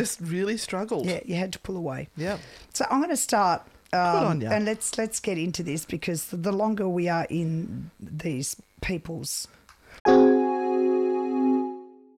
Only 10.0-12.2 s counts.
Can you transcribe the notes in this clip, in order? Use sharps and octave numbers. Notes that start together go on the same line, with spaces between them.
C4 F#4 G#4 G#5